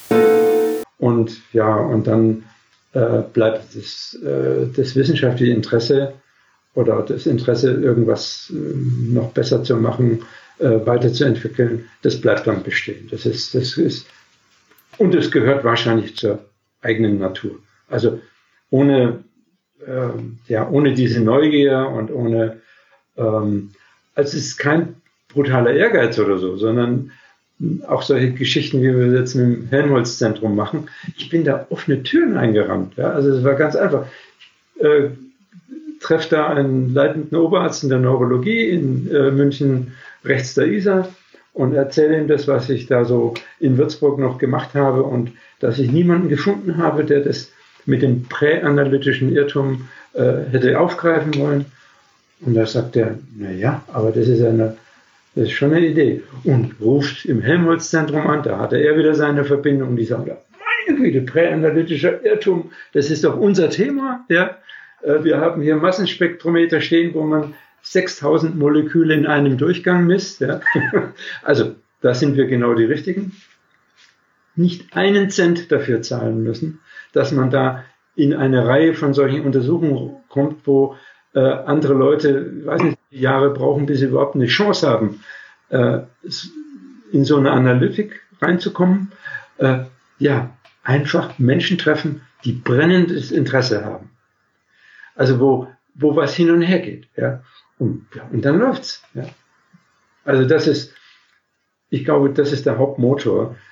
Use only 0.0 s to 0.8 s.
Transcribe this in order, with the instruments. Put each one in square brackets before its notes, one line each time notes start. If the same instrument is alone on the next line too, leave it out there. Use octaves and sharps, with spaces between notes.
[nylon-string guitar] A#3 B3 D#4 F4 A4 B4